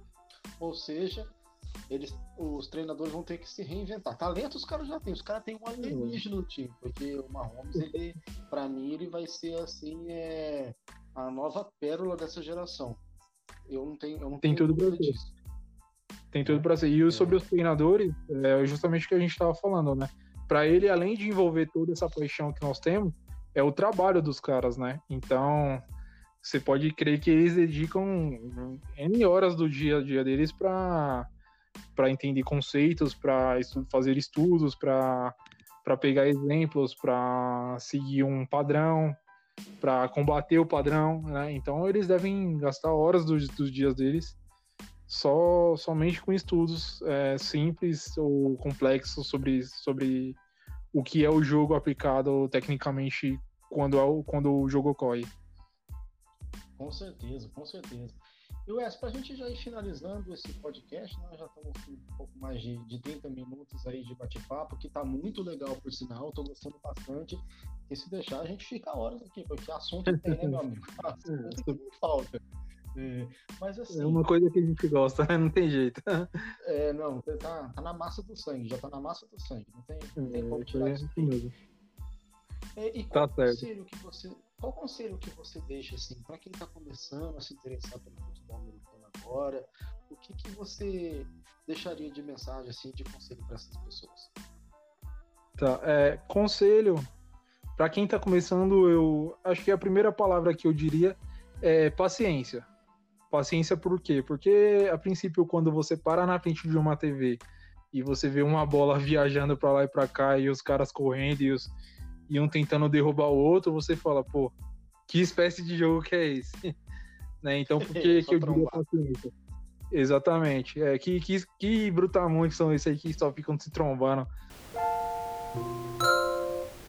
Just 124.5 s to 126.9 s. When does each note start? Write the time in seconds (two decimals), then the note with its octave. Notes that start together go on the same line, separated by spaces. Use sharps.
124.74 A#4 F5 A5
125.55 B2 F4
126.00 F4 C5 D5 E6 F6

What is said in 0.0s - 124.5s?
Ou seja, eles, os treinadores vão ter que se reinventar. Talento os caras já têm, os caras têm um alienígena no time, porque o Mahomes, ele, para mim, ele vai ser assim, é, a nova pérola dessa geração. Eu não tenho, eu não tem tudo para disso. Tem tudo para ser. E é. sobre os treinadores, é justamente o que a gente estava falando, né? Para ele, além de envolver toda essa paixão que nós temos, é o trabalho dos caras, né? Então, você pode crer que eles dedicam N horas do dia a dia deles para para entender conceitos, para estu fazer estudos, para pegar exemplos, para seguir um padrão, para combater o padrão, né? Então eles devem gastar horas dos, dos dias deles só somente com estudos é, simples ou complexos sobre, sobre o que é o jogo aplicado tecnicamente quando, é o, quando o jogo ocorre. Com certeza, com certeza. E Wes, para a gente já ir finalizando esse podcast, nós já estamos com um pouco mais de, de 30 minutos aí de bate-papo, que está muito legal por sinal, estou gostando bastante. E se deixar, a gente fica horas aqui, porque assunto tem, né, meu amigo? Assunto que não falta. É, mas assim. É uma coisa que a gente gosta, né? Não tem jeito. É, não, tá, tá na massa do sangue, já tá na massa do sangue. Não tem, não tem é, como tirar isso. Mesmo. É, e qual tá conselho que você qual conselho que você deixa assim para quem está começando a se interessar pelo futebol americano agora? O que, que você deixaria de mensagem assim de conselho para essas pessoas? Tá, é, conselho para quem está começando, eu acho que a primeira palavra que eu diria é paciência. Paciência por quê? Porque a princípio quando você para na frente de uma TV e você vê uma bola viajando para lá e para cá e os caras correndo e os e um tentando derrubar o outro, você fala, pô, que espécie de jogo que é esse? né? Então, por que, que eu paciência? Exatamente. É, que, que, que brutamontes são esses aí que só ficam se trombando